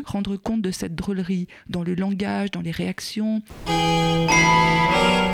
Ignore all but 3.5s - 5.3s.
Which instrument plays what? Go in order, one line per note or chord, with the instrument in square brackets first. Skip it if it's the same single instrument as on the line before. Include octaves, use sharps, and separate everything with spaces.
[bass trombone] E3 [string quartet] G#4 G5
[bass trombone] D2 [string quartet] E3 B3 E4 [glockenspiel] A5 C7
[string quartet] F#3 G3 A#4 [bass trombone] B3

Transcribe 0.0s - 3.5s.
rendre compte de cette drôlerie dans le langage, dans les réactions.